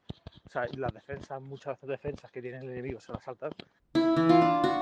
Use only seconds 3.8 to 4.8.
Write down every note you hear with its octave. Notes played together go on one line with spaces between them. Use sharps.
E4
E3
F4
D4
F#4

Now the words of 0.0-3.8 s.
O sea, las defensas, muchas veces defensas que tiene el enemigo se las saltan